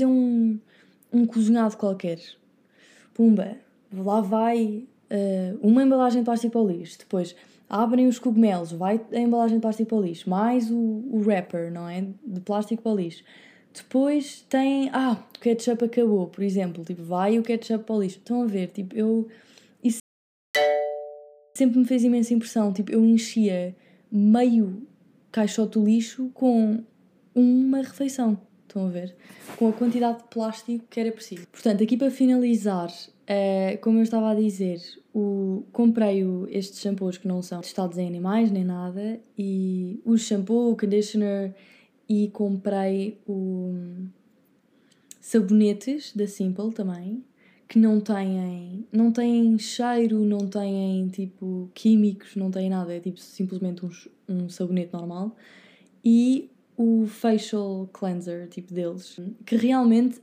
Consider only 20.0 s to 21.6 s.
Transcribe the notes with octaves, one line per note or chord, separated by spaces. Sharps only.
A4 D5 F#5 B6